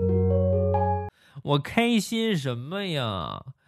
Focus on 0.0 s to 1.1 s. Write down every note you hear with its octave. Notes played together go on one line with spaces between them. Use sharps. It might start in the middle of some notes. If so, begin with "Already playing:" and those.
Already playing: F#2 A#4
F#4
C#5
G#4
G#5